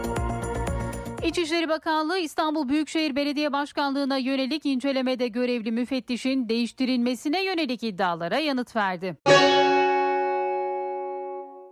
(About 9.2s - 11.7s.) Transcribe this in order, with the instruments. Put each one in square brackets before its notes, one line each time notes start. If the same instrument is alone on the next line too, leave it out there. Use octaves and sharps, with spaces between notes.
[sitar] C#4 F#4 C#5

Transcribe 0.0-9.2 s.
İçişleri Bakanlığı İstanbul Büyükşehir Belediye Başkanlığı'na yönelik incelemede görevli müfettişin değiştirilmesine yönelik iddialara yanıt verdi.